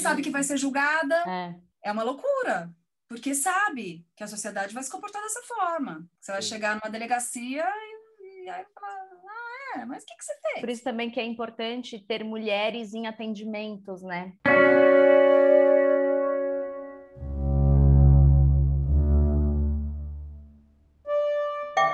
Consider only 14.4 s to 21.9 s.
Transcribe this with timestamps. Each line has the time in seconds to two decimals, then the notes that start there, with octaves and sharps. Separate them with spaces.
14.46 C#4 F#4 D5
17.19 C#2
18.85 D2
21.07 D5
21.77 D#3 E5 G5 D6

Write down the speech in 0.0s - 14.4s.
sabe que vai ser julgada. É. é uma loucura. Porque sabe que a sociedade vai se comportar dessa forma. Você vai Sim. chegar numa delegacia e e aí fala, ah, é, mas o que, que você fez? Por isso também que é importante ter mulheres em atendimentos, né?